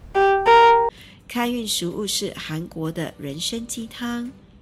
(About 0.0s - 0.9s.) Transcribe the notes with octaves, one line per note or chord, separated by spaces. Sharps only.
G4
A#4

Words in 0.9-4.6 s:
开运食物是韩国的人参鸡汤。